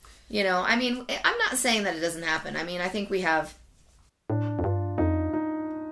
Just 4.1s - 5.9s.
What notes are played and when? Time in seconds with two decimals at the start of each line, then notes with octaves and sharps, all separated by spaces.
4.29 A2 D4
4.59 F2
4.64 G2 F4
4.98 F2 D#4
5.33 D#4